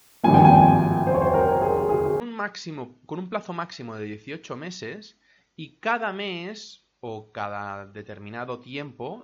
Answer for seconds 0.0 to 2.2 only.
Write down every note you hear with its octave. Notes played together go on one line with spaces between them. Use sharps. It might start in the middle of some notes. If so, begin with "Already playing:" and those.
G#1 G2 F3 A#3 G#5
G5
G#5
C5
C#5
C5
A#4
G#4
G#4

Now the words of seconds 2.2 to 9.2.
un máximo, con un plazo máximo de 18 meses y cada mes o cada determinado tiempo,